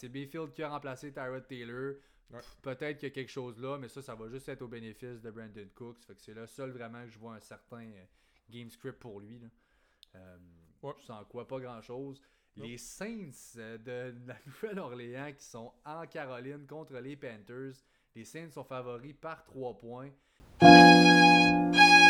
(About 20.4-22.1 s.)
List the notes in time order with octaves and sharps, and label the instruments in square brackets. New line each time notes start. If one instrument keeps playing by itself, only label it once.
[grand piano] F3 B3 D4 F4 [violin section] G#5
[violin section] G#5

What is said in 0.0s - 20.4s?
C'est Bayfield qui a remplacé Tyrod Taylor. Ouais. Peut-être qu'il y a quelque chose là, mais ça, ça va juste être au bénéfice de Brandon Cooks. Fait que c'est le seul vraiment que je vois un certain game script pour lui. Là. Ouais. Sans quoi, pas grand-chose. Les Saints euh, de la Nouvelle-Orléans qui sont en Caroline contre les Panthers. Les Saints sont favoris par 3 points.